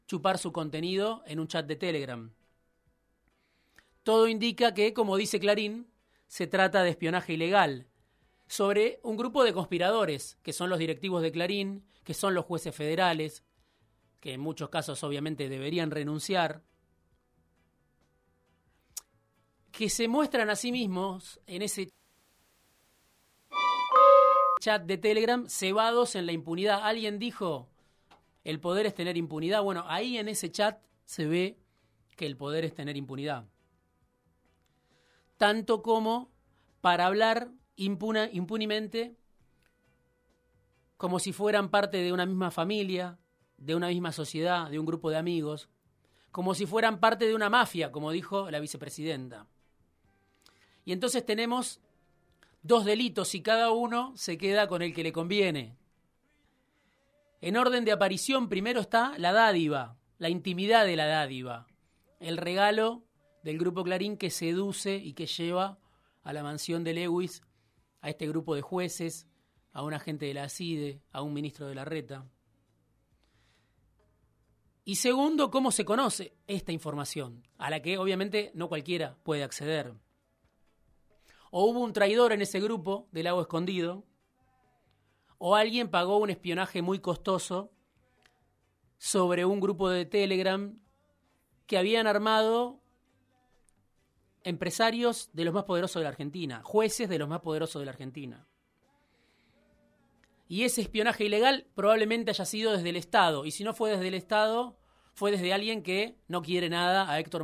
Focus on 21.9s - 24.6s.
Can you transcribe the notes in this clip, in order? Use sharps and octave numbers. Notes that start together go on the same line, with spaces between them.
B5 D6
C5 C#5 C6 D#6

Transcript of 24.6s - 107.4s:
chat de Telegram cebados en la impunidad. Alguien dijo, el poder es tener impunidad. Bueno, ahí en ese chat se ve que el poder es tener impunidad. Tanto como para hablar impunemente como si fueran parte de una misma familia, de una misma sociedad, de un grupo de amigos, como si fueran parte de una mafia, como dijo la vicepresidenta. Y entonces tenemos dos delitos y cada uno se queda con el que le conviene. En orden de aparición primero está la dádiva, la intimidad de la dádiva, el regalo del grupo Clarín que seduce y que lleva a la mansión de Lewis, a este grupo de jueces, a un agente de la CIDE, a un ministro de la RETA. Y segundo, cómo se conoce esta información, a la que obviamente no cualquiera puede acceder. O hubo un traidor en ese grupo del lago escondido, o alguien pagó un espionaje muy costoso sobre un grupo de Telegram que habían armado empresarios de los más poderosos de la Argentina, jueces de los más poderosos de la Argentina. Y ese espionaje ilegal probablemente haya sido desde el Estado, y si no fue desde el Estado, fue desde alguien que no quiere nada a Héctor